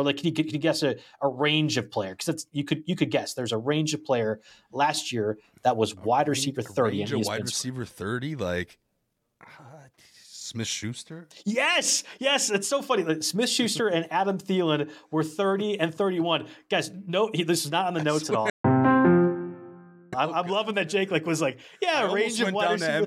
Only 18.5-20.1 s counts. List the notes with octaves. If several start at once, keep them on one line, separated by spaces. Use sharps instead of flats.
C3
C4
F3